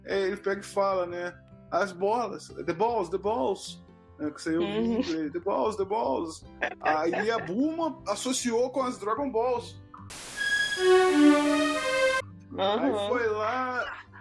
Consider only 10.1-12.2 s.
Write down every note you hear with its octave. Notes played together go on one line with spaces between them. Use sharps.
G#6
F#4
D4
D#5
C5